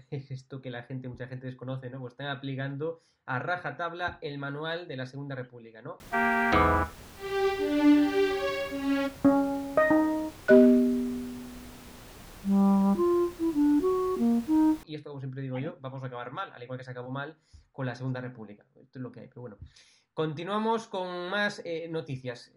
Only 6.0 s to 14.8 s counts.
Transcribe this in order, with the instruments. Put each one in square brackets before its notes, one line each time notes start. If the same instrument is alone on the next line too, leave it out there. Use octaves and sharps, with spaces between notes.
[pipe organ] A#3 G4
[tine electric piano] B1 E2 D6 [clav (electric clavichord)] G#2 B3 E4 [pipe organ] E3
[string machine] G4
D4
G4
C#5
C#4
[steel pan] C#4
D#5
D#4
[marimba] B3 G4 D#5 F#6
[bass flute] G3
F4
E4
D4
F#4
A#3
D#4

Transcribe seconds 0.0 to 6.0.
Esto que la gente, mucha gente desconoce, ¿no? Pues están aplicando a rajatabla el manual de la Segunda República, ¿no?